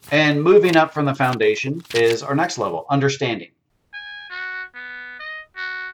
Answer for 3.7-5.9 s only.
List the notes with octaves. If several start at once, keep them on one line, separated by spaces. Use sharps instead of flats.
G#5
F#4
B3
D#5
F#4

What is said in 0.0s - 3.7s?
And moving up from the foundation is our next level, understanding,